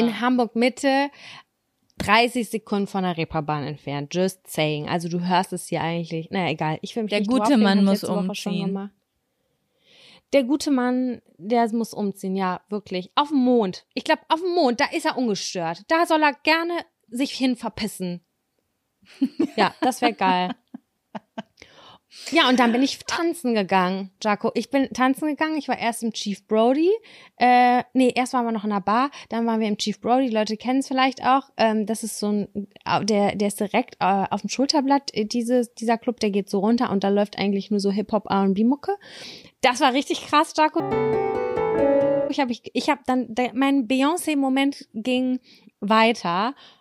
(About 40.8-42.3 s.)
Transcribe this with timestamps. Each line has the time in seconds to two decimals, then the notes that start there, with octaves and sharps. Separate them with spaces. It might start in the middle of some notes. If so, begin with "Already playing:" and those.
Already playing: C#3 G4
40.91 B3 A4
41.13 F#4 G4
41.34 F#4 B4
41.56 E3 A4
41.75 E4
41.78 C#4 D4
42.01 D3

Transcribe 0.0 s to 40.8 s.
In Hamburg Mitte, 30 Sekunden von der Reeperbahn entfernt. Just saying. Also du hörst es hier eigentlich. Naja, egal. Ich will mich Der gute Mann muss umziehen. Der gute Mann, der muss umziehen, ja, wirklich. Auf dem Mond. Ich glaube, auf dem Mond, da ist er ungestört. Da soll er gerne sich hin verpissen. Ja, das wäre geil. Ja, und dann bin ich tanzen gegangen, Jaco. Ich bin tanzen gegangen. Ich war erst im Chief Brody. Äh, nee, erst waren wir noch in der Bar. Dann waren wir im Chief Brody. Die Leute kennen es vielleicht auch. Ähm, das ist so ein, der, der ist direkt äh, auf dem Schulterblatt. Äh, diese, dieser Club, der geht so runter und da läuft eigentlich nur so Hip-Hop, R&B-Mucke. Das war richtig krass, Jaco.